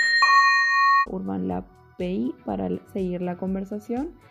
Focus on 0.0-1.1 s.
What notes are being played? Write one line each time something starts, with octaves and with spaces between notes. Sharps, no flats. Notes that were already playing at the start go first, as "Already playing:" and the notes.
Already playing: A#6
C#6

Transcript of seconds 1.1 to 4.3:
urbanlabpi para seguir la conversación